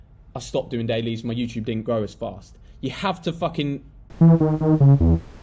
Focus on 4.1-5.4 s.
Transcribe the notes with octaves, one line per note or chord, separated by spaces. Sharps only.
E3
D#3
D#3
C#3
E2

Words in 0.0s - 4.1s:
I stopped doing dailies, my YouTube didn't grow as fast. You have to fucking